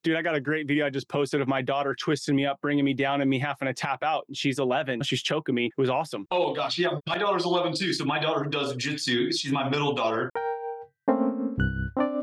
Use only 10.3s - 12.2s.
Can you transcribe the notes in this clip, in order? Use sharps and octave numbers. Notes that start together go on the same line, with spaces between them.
A#4 G5
A3 A#3 C4 C#4
C2 G2 F#6
C4 D4 D5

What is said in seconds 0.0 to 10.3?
Dude, I got a great video I just posted of my daughter twisting me up, bringing me down, and me having to tap out. And she's 11. She's choking me. It was awesome. Oh gosh, yeah. My daughter's 11 too. So my daughter who does jiu-jitsu, she's my middle daughter.